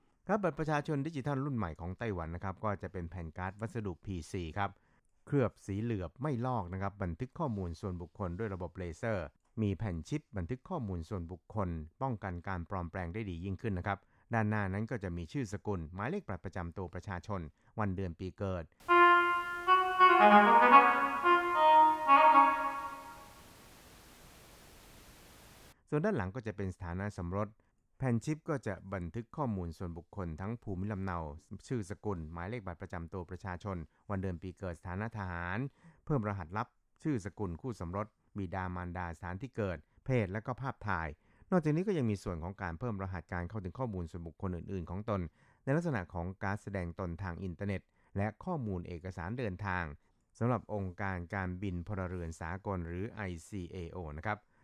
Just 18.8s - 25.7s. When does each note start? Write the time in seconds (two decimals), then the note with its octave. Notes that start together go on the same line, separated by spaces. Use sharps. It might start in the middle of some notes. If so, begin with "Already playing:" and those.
18.89 F4
19.67 F#4
19.99 F#4
20.09 F4
20.20 G#3
20.30 G#3
20.45 A#3
20.61 B3
20.71 C#4
21.24 F4
21.55 D#4
22.08 C#4
22.17 D#4
22.33 C#4